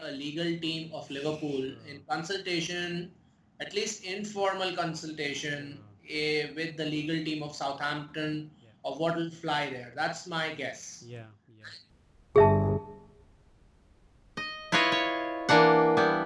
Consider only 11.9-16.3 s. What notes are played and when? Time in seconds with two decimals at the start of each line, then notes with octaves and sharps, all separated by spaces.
12.36 G1 G#4 E5 A5
14.37 D#5
14.72 E4 F4 B4 C#5 D#5
14.92 C#5
15.49 E3 A#3 D4 F#5
15.97 G3 B3 E4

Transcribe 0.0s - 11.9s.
a legal team of Liverpool in consultation, at least informal consultation eh, with the legal team of Southampton Yeah. of what will fly there. That's my guess. Yeah, yeah.